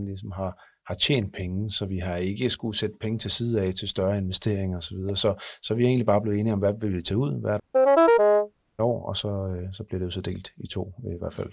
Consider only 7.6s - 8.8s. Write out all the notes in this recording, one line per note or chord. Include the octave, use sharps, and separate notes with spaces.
C4
C#4
E4
A#4
G#3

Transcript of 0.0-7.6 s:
ligesom har, har tjent penge, så vi har ikke skulle sætte penge til side af til større investeringer osv. Så, videre. så, så vi er egentlig bare blevet enige om, hvad vil vi tage ud hvert